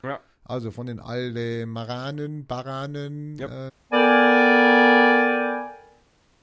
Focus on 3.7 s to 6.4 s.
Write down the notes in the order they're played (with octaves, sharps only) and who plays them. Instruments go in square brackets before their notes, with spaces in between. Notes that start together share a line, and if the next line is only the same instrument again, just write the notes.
[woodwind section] B3 A4 A#4 D5 G5 G#5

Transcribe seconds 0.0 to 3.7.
ja, Also von den Aldemaranen, Baranen, Ja.